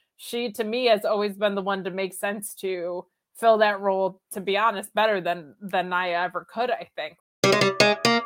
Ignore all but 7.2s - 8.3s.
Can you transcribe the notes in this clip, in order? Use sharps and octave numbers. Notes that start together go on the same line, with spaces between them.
G3
G#3
G3
G#3
A#3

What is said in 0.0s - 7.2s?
She to me has always been the one to make sense to fill that role to be honest better than than Nia ever could I think.